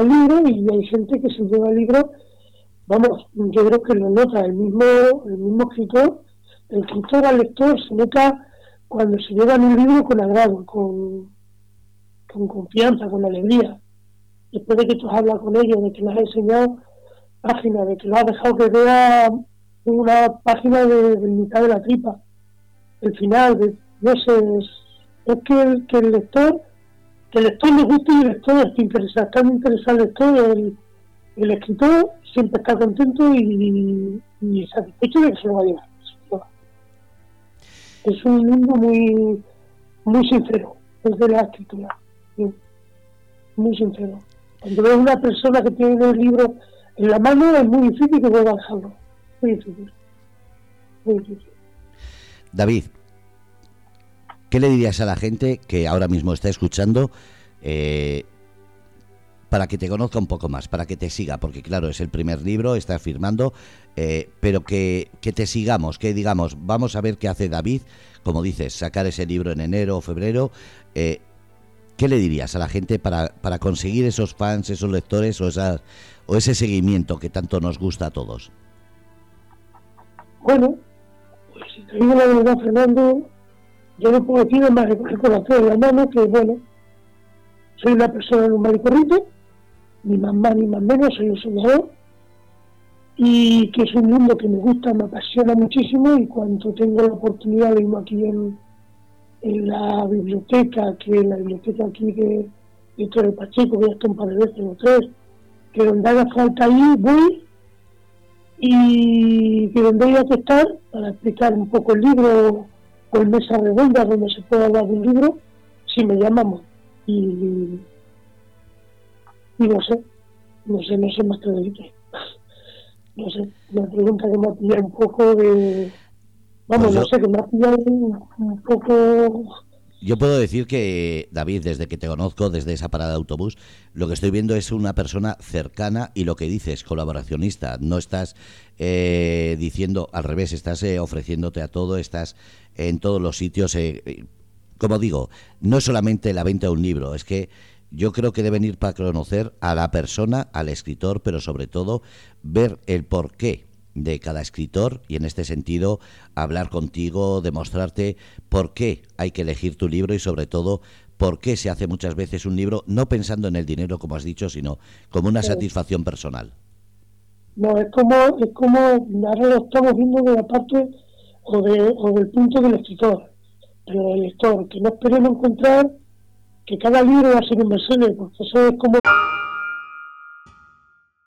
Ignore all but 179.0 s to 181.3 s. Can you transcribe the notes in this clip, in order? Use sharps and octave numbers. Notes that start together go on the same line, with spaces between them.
D6 D#6 F6 D7